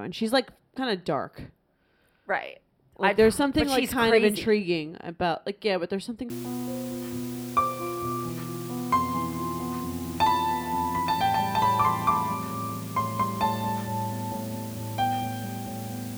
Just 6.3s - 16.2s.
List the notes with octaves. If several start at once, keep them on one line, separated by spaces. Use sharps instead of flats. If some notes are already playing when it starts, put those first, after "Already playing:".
Already playing: B2 B3 F4
B3
C5
F4
B2
B3
C5 D6
F4
B2
E3
F4
B3
F2 C6
E3
F4
B3
F2
E3
A5
F4 B5
B3
F2
E3 B5
A5
A2 G5
G3 A5
A5
A2 B5
D6
E3 C6
A2 D6
G3
A2
E3
A2 C6
G3 C6
A2 A5
G3
A2
B3
A2
G3
A2
B3 G5
A2
G3
A2
B3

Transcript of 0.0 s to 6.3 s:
And she's like kind of dark. right. Like I'd- there's something like she's kind of intriguing about like yeah, but there's something